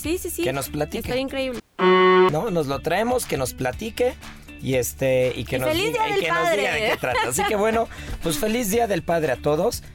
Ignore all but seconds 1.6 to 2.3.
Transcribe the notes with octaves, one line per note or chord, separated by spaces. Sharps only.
F#3